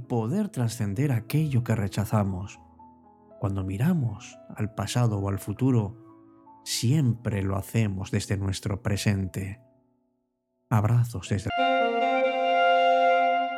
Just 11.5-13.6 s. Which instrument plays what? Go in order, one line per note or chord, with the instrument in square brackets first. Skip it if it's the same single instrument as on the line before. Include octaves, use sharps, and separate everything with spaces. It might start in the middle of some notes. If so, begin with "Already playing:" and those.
Already playing: [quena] F5
[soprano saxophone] C4
A#3
C4
[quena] G5
[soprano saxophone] C4 [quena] F5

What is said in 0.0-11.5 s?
poder trascender aquello que rechazamos. Cuando miramos al pasado o al futuro, siempre lo hacemos desde nuestro presente. Abrazos desde